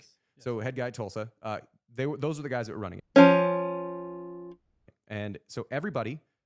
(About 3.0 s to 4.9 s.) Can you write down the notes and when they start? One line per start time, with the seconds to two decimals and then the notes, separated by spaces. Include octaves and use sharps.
3.16 F3 C#4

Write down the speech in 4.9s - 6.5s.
it. And so everybody,